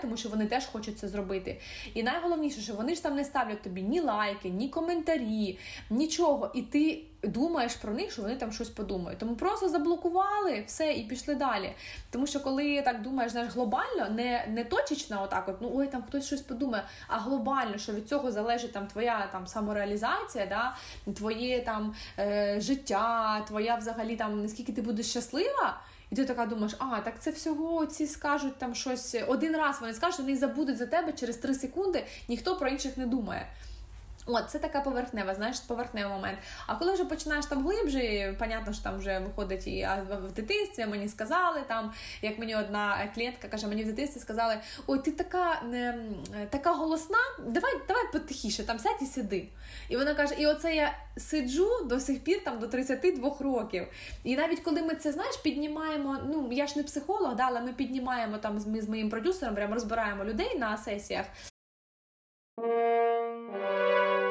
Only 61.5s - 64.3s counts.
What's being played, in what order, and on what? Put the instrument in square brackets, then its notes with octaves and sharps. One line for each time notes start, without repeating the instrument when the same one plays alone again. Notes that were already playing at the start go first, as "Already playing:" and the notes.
[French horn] A#3
[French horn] G3 [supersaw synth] B4 C#5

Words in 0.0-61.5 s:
тому що вони теж хочуть це зробити. І найголовніше, що вони ж там не ставлять тобі ні лайки, ні коментарі, нічого. І ти думаєш про них, що вони там щось подумають. Тому просто заблокували все і пішли далі. Тому що коли так думаєш, знаєш, глобально, не не точечно, отак, от ну ой, там хтось щось подумає, а глобально, що від цього залежить там твоя там самореалізація, да, твоє там е, життя, твоя взагалі там наскільки ти будеш щаслива. І ти така думаєш, а так це всього ці скажуть там щось один раз. Вони скажуть, вони забудуть за тебе через три секунди. Ніхто про інших не думає. От, це така поверхнева, знаєш, поверхневий момент. А коли вже починаєш там глибше, понятно, що там вже виходить і а в дитинстві мені сказали, там, як мені одна клієнтка каже, мені в дитинстві сказали: ой, ти така не, така голосна, давай давай потихіше, там сядь і сиди. І вона каже: І оце я сиджу до сих пір там до 32 років. І навіть коли ми це знаєш, піднімаємо, ну я ж не психолог, да, але ми піднімаємо там з, з моїм продюсером, прямо розбираємо людей на сесіях,